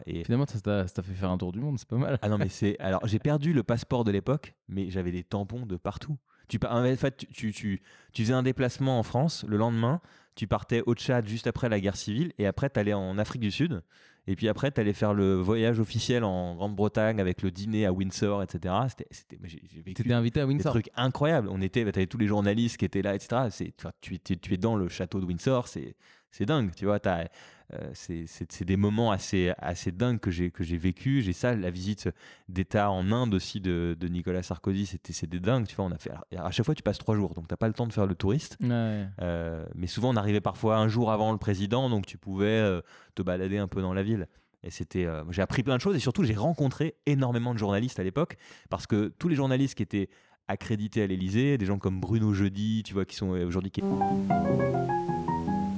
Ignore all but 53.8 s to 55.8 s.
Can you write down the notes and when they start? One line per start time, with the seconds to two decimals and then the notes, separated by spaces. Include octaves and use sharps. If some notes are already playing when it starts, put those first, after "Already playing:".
Already playing: G3
53.91 G2
54.01 G5
54.11 G2
54.30 E2 F5
54.45 C#5
54.50 C3
54.59 C#5
54.70 F3 F5
54.89 F3 G#5
55.08 E2 G#5
55.28 E2 A#5
55.47 G2 G#5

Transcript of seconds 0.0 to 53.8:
Et Finalement, ça t'a fait faire un tour du monde, c'est pas mal. ah non, mais c'est. Alors, j'ai perdu le passeport de l'époque, mais j'avais des tampons de partout. Tu, en fait, tu, tu, tu, tu faisais un déplacement en France, le lendemain, tu partais au Tchad juste après la guerre civile, et après, tu en Afrique du Sud, et puis après, tu allais faire le voyage officiel en Grande-Bretagne avec le dîner à Windsor, etc. C'était. c'était- J'ai vécu T'étais invité à des Windsor. trucs incroyables. On était, t'avais tous les journalistes qui étaient là, etc. C'est, tu, es- tu es dans le château de Windsor, c'est, c'est dingue, tu vois. T'as, euh, c'est, c'est, c'est des moments assez, assez dingues que j'ai, que j'ai vécu. J'ai ça, la visite d'État en Inde aussi de, de Nicolas Sarkozy, c'était, c'est des dingues, tu vois. On a fait, alors, à chaque fois, tu passes trois jours, donc t'as pas le temps de faire le touriste. Ouais. Euh, mais souvent, on arrivait parfois un jour avant le président, donc tu pouvais euh, te balader un peu dans la ville. Et c'était, euh, j'ai appris plein de choses et surtout j'ai rencontré énormément de journalistes à l'époque parce que tous les journalistes qui étaient accrédités à l'Elysée, des gens comme Bruno Jeudi, tu vois, qui sont euh, aujourd'hui qui